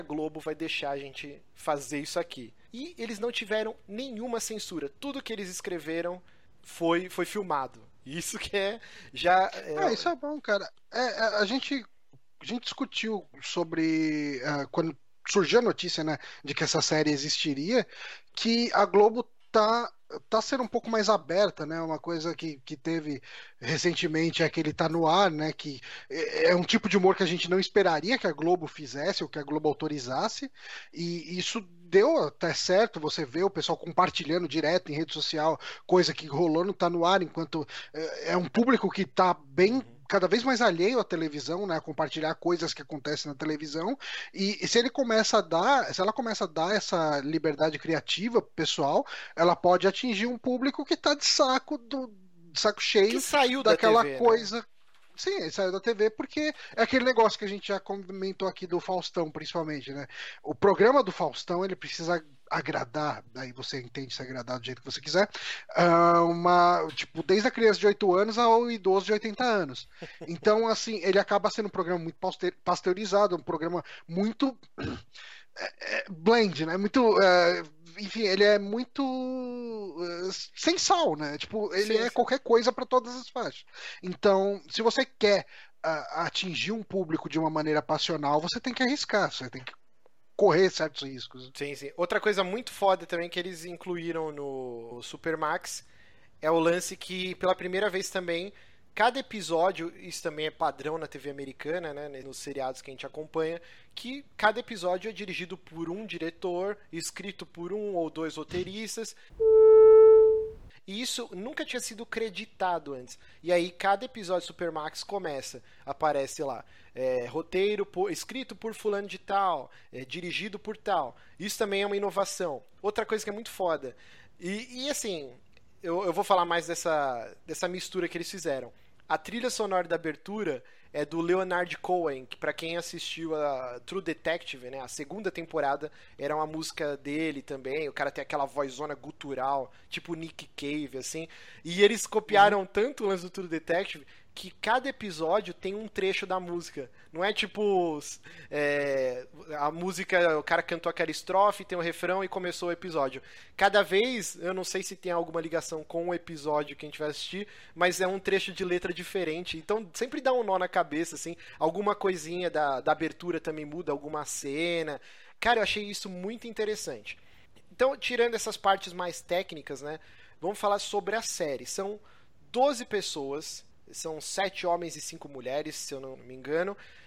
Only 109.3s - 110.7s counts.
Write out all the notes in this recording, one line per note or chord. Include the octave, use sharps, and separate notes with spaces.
A4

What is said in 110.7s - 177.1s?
e isso nunca tinha sido creditado antes. E aí cada episódio de Supermax começa, aparece lá, é, roteiro por, escrito por fulano de tal, é, dirigido por tal. Isso também é uma inovação. Outra coisa que é muito foda. E, e assim, eu, eu vou falar mais dessa, dessa mistura que eles fizeram. A trilha sonora da abertura é do Leonard Cohen, que para quem assistiu a True Detective, né, a segunda temporada, era uma música dele também. O cara tem aquela vozona gutural, tipo Nick Cave, assim. E eles copiaram uhum. tanto o lance do True Detective que cada episódio tem um trecho da música. Não é tipo. É, a música, o cara cantou aquela estrofe, tem o um refrão e começou o episódio. Cada vez, eu não sei se tem alguma ligação com o episódio que a gente vai assistir, mas é um trecho de letra diferente. Então sempre dá um nó na cabeça, assim. Alguma coisinha da, da abertura também muda, alguma cena. Cara, eu achei isso muito interessante. Então, tirando essas partes mais técnicas, né? Vamos falar sobre a série. São 12 pessoas são sete homens e cinco mulheres, se eu não me engano,